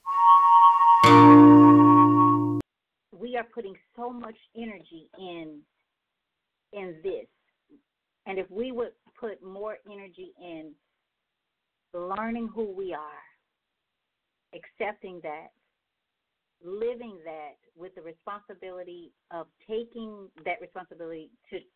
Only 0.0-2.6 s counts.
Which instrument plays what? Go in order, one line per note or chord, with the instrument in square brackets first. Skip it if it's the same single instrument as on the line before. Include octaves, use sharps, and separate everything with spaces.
[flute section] A#5 C#6
[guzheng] A#2 D4